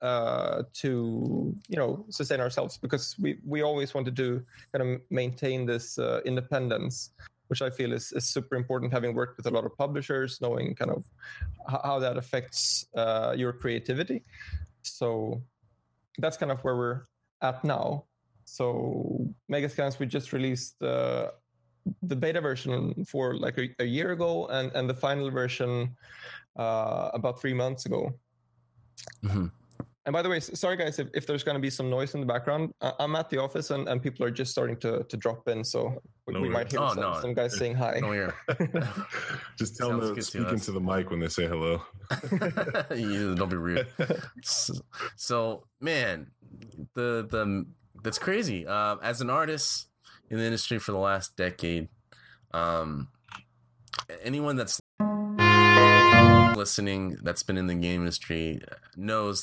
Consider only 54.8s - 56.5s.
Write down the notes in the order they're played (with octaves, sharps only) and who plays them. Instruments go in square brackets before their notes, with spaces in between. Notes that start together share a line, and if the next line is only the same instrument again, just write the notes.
[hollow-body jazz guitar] G#3
[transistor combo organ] G#2 [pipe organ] F4
[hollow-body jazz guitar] B4 D#5 C6
[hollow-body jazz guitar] C#2 G2 A#2 [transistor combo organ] F5 C6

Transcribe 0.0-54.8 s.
uh, to you know sustain ourselves because we we always wanted to kind of maintain this uh, independence, which I feel is, is super important. Having worked with a lot of publishers, knowing kind of how that affects uh, your creativity. So that's kind of where we're at now. So Megascans, we just released uh, the beta version for like a, a, year ago, and and the final version uh, about three months ago. Mm-hmm. And by the way, sorry guys, if, if there's going to be some noise in the background, I'm at the office and, and people are just starting to, to drop in, so we, no we might hear oh, some, no. some, guys saying hi. No, just tell Sounds them to speak into the mic when they say hello. don't be rude. So, so, man, the the that's crazy. Uh, as an artist in the industry for the last decade, um, anyone that's